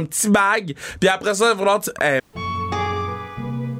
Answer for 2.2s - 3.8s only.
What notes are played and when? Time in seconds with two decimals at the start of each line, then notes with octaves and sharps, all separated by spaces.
2.35 F#2 A#2 F3 A4 C#6
2.72 G#4 D6
3.04 B4
3.37 C3 G3 A#3